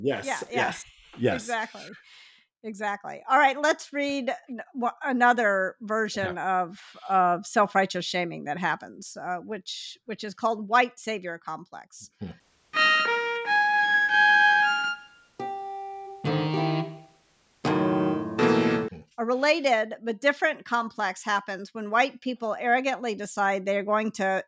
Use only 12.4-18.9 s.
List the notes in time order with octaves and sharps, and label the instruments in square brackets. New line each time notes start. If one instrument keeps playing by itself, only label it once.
[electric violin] D#5 F6
A#4
G#5
G#6
G#5 G6
F6
[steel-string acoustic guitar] G4
[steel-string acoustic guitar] G#2 D3 [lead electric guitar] D#3
[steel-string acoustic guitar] E4 G4
[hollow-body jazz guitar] C#2 F#2 A2 [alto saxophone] D#3 [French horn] F#3
[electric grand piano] B2 E3 A#3 [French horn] A3 [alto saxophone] A4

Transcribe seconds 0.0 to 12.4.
Yes, Yeah, yeah. yes, yes. Exactly. Exactly. All right, let's read another version of of self righteous shaming that happens, uh, which which is called white savior complex.